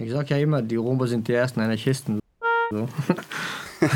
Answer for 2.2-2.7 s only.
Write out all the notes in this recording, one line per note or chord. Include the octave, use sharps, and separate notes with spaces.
A#4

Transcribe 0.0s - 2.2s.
Ich sag ja immer, die Roma sind die ersten Anarchisten.